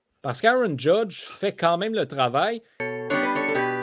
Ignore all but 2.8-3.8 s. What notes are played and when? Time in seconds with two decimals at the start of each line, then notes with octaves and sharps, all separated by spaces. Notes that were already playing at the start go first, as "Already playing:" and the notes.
Already playing: B2 A4 C#5
3.10 G3 B3 D4 C#5
3.23 B4
3.35 A4 C#5
3.48 A4
3.55 B2 G4 B4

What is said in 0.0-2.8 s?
Parce qu'Aaron Judge fait quand même le travail